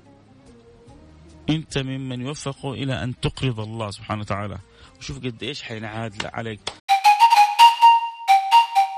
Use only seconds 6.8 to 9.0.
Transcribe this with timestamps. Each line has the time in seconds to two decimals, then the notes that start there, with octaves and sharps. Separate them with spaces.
6.89 G5
7.05 G#5
7.20 A#5
7.30 A#5
7.36 G#5
7.59 A#5
7.82 A#5
8.28 G5
8.52 A#5
8.75 G5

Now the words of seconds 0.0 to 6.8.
أنت ممن يوفق إلى أن تقرض الله سبحانه وتعالى. وشوف قد إيش حينعاد عليك